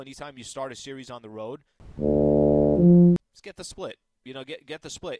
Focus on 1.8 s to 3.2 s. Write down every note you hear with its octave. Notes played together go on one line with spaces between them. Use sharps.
D2
F3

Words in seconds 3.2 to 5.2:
just get the split. You know, get get the split.